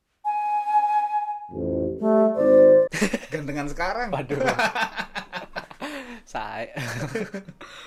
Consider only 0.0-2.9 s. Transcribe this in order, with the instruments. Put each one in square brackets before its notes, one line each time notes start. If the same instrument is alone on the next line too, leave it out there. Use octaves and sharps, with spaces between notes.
[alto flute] G#5
[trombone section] A1 F2
[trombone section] G3 [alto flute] A3
[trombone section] G#1 C5 [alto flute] D5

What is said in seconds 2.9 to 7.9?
gantengan sekarang. Waduh. Saya.